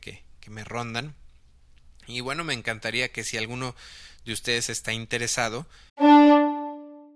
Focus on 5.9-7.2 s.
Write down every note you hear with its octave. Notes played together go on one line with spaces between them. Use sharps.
D4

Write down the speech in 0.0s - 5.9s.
que, que me rondan. Y bueno, me encantaría que si alguno de ustedes está interesado,